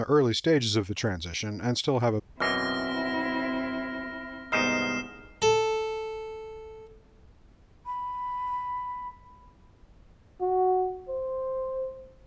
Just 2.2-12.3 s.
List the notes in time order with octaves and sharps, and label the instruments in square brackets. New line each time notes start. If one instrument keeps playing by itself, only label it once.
[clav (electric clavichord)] F#2 B2 E3 [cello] C4 E4 [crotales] F6 A#6
[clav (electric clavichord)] C2 G#2 D#4 [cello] B3 [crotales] F6 C7 E7
[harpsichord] A4
[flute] B5
[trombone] F#4
C5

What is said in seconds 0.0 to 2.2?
the early stages of the transition and still have a